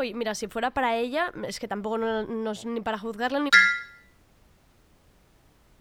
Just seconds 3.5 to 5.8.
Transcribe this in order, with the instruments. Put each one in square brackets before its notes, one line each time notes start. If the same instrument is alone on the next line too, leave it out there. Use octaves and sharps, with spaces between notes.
[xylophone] F6 G#6 A6 B6 C7